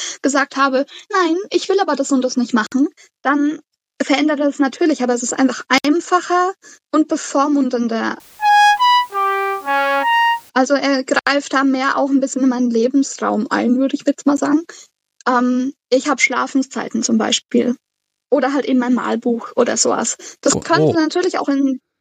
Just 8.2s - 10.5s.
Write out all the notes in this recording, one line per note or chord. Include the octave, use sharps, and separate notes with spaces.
G#5
B5
G4
C#4
A#5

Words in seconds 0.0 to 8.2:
gesagt habe, nein, ich will aber das und das nicht machen, dann verändert er es natürlich, aber es ist einfach einfacher und bevormundender.